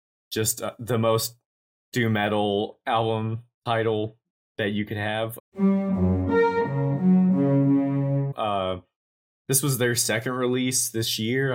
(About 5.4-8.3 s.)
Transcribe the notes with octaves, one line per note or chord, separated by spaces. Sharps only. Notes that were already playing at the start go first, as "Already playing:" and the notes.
G3
F#2
A#4
C#3
F#3
C#3
C#3